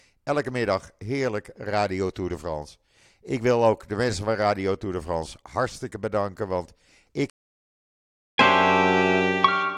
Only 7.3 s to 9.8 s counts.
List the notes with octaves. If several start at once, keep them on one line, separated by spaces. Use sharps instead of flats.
F#2 D4 F#4 G4 C5 E5 G#5
C#6 F6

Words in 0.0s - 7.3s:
Elke middag heerlijk Radio Tour de France. Ik wil ook de mensen van Radio Tour de France hartstikke bedanken, want ik